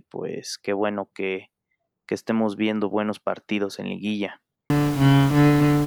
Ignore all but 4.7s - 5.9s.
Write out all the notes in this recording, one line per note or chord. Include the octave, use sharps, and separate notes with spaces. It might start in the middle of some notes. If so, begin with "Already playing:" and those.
Already playing: D3
C#3
D3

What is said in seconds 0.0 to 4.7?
pues qué bueno que, estemos viendo buenos partidos en liguilla.